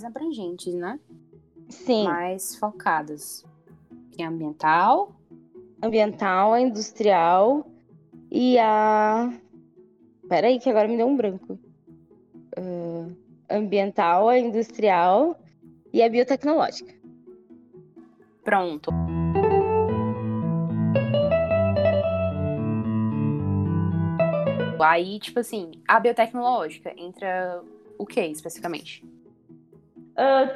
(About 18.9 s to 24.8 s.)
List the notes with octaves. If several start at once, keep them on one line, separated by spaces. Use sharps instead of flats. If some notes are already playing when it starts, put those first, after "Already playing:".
Already playing: E2
E3
F#2 G4
A4
G4
F#2 A4
A2 B4
A2
E3
A2
B2 C#5
D5
E2
E5
G2 E5
G2 D5
E5
D5
F#2 E5
D3
A2
A2
D3
G2
E3
E3
E3 E5
D5
A2 C#5
B4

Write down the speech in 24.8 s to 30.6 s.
Aí, tipo assim, a biotecnológica entra o que especificamente? Ah,